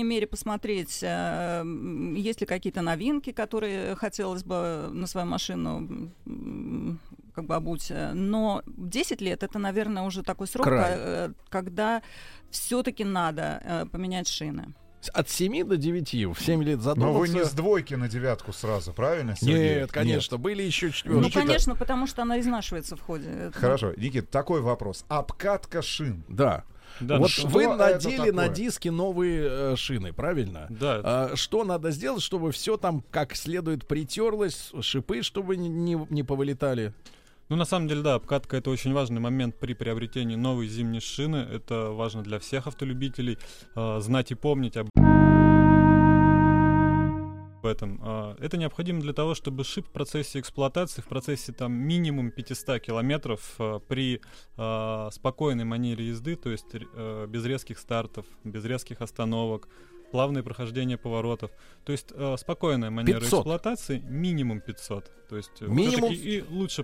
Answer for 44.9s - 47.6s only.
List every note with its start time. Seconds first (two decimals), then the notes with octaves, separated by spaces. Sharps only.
44.97 G1 D#4